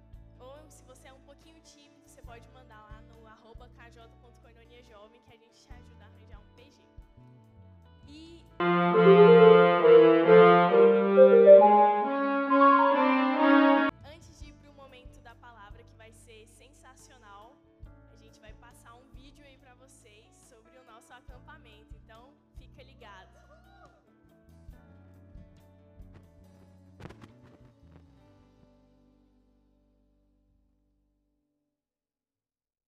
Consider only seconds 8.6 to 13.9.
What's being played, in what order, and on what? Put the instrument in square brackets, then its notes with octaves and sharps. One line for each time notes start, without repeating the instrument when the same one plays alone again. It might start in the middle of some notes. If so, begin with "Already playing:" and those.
Already playing: [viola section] F3
[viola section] F3 [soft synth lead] A4
[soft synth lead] G4
G#4
A#4
A4
[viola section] E3 [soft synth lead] A#4
[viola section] F3 [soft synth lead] A4
[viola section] G3 [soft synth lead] A#4
[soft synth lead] C5
A#4
D5
[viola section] G#3 [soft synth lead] G#5
[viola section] C#4
[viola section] C#4 [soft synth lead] C6
[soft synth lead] C#6
C6
A#5
B5
[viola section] C4 D4
C#4 D#4